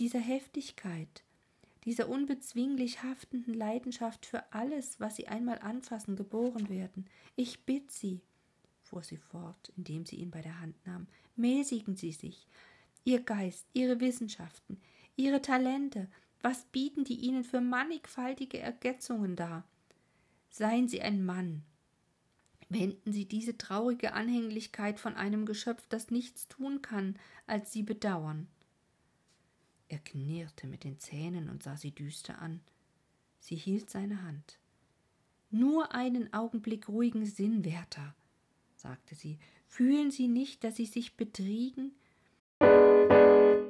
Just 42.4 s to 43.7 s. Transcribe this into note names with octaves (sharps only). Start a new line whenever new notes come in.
G#3 B3 D4
G#3 B3 D4